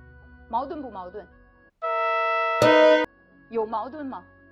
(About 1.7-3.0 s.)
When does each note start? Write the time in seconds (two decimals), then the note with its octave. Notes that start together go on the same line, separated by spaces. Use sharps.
1.84 A#4 E5
2.62 D#4 B4 D#5